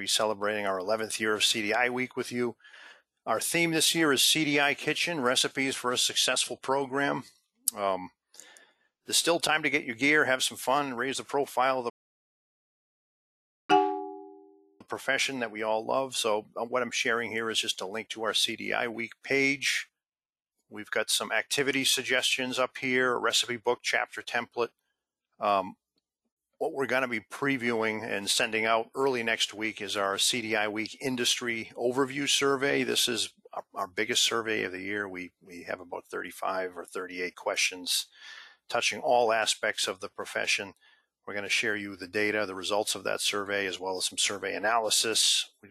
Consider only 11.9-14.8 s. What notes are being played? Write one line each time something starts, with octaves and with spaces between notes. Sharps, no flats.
D#4 G4 F#5 G#5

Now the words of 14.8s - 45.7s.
profession that we all love. So, uh, what I'm sharing here is just a link to our CDI week page. We've got some activity suggestions up here, a recipe book, chapter template. Um, what we're going to be previewing and sending out early next week is our CDI Week Industry Overview Survey. This is our, biggest survey of the year. We we have about 35 or 38 questions touching all aspects of the profession. We're going to share you the data, the results of that survey, as well as some survey analysis. We're